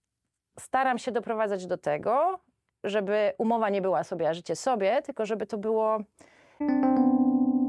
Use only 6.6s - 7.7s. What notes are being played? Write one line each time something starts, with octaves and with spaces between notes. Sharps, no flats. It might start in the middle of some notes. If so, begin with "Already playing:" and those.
Already playing: D4
C4
C4
B3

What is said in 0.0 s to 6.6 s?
Staram się doprowadzać do tego, żeby umowa nie była sobie, a życie sobie, tylko żeby to było